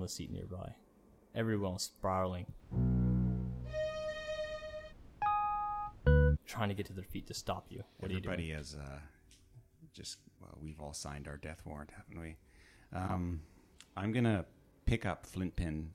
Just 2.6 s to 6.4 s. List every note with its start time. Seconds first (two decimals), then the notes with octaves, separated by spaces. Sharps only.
2.71 B1
3.69 D#5
5.22 G#5 D#6
6.07 D2 B4 F#6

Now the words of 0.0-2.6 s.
the seat nearby. Everyone is spiraling,